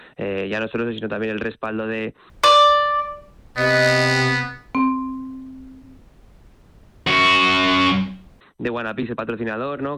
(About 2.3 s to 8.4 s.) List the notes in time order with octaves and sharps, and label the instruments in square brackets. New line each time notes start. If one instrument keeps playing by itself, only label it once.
[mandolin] D5
[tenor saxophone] C3 [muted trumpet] B3 [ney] D#5
[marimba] C4
[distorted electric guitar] F#2 F#4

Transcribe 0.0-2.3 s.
eh, ya no solo eso, sino también el respaldo de,